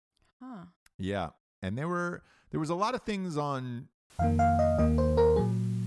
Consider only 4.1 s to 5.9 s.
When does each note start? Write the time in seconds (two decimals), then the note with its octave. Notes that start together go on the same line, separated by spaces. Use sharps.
4.19 F2 D#3 A#3 F5
4.39 F5
4.59 D#5
4.78 D#2 D#3 A#3 D#5
4.98 C5
5.17 A#4
5.36 A#2 F#3 G#4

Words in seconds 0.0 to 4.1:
huh? Yeah, and there were there was a lot of things on